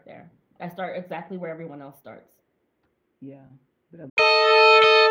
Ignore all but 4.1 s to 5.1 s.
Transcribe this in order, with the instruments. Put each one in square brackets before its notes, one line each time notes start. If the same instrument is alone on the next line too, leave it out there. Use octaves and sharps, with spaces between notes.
[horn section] A4 [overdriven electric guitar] D#5
[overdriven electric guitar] D#5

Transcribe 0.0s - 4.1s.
there. I start exactly where everyone else starts. Yeah. But at